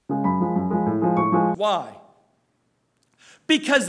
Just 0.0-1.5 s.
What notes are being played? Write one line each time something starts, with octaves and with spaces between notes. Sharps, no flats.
C#3 G#3
F#2 B5
F3 G#3
F#2
F3 G#3
A2
F3 G#3
A2 C#6
F3 G#3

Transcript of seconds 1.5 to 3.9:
Why? Because